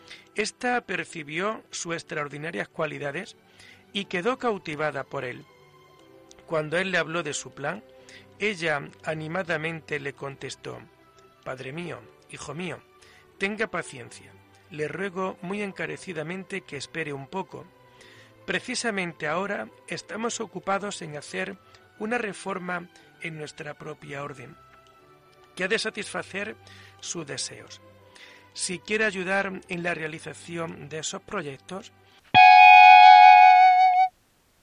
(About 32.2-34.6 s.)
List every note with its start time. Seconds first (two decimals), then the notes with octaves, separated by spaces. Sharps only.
32.35 F#5 G#5